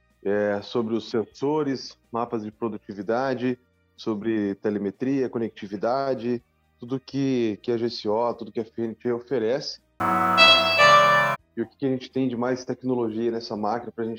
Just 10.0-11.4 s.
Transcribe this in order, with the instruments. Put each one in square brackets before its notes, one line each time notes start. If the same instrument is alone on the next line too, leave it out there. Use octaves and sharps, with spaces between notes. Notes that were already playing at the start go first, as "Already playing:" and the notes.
Already playing: [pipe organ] G#2 F#3 B3 E4
[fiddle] E5
[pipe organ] C#3 E3 G#3 [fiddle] D5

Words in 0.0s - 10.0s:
é, sobre os sensores, mapas de produtividade, sobre telemetria, conectividade, tudo que, que a GCO, tudo que a FNT oferece